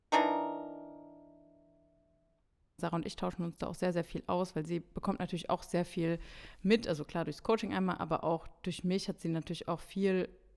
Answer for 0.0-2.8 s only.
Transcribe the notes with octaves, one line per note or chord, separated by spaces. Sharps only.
E3 D4 D#4 A#4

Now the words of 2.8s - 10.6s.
Sarah und ich tauschen uns da auch sehr, sehr viel aus, weil sie bekommt natürlich auch sehr viel mit. Also klar durchs Coaching einmal, aber auch durch mich hat sie natürlich auch viel